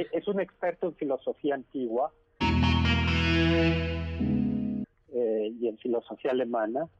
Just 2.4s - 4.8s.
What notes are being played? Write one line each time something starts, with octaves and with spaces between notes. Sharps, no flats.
E2 B2 F#3 G#3 B3 E4
F#3
A#3
E3
C#3 G#3 B3 D#4